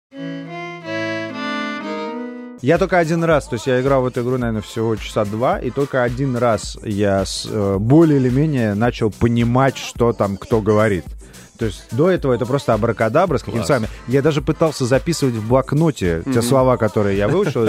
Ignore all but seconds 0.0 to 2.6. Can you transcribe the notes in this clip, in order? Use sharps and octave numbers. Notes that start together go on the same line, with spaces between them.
E3 C#4
F4
A2 E4 C#5
A3 C4 D4
G#3 D#4 A#4
B3